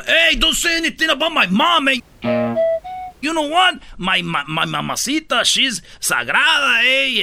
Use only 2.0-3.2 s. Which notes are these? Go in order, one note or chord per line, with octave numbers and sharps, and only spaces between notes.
A#2 D#5
E5
F#5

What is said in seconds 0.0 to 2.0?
Hey, don't say anything about my mom, man.